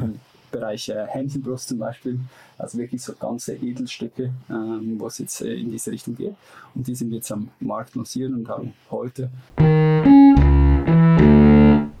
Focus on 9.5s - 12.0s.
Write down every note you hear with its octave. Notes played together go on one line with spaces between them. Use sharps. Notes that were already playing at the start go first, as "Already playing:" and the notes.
D#3
C#4
C#2
E3
D2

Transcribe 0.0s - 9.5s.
Bereich äh, Hähnchenbrust zum Beispiel, also wirklich so ganze Edelstücke, ähm, wo es jetzt äh, in diese Richtung geht. Und die sind jetzt am Markt lancieren und haben heute